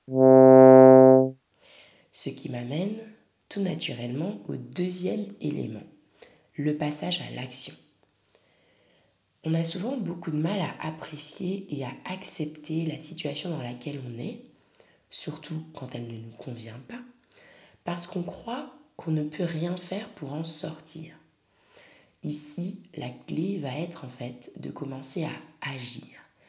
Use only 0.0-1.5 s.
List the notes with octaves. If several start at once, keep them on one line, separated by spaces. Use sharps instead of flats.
C3